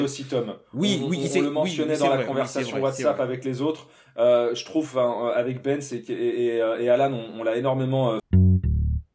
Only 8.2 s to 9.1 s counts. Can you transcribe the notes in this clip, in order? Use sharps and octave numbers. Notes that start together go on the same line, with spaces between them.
F#2
D1